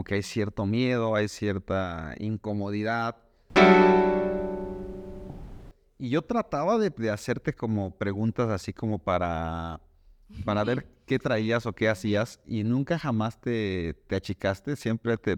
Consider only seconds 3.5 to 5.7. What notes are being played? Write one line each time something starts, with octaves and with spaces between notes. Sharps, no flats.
F#3 G3 D4 E4 F#4 A4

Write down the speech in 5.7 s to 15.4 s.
Y yo trataba de, hacerte como preguntas así como para, para ver qué traías o qué hacías y nunca jamás te, te achicaste, siempre te,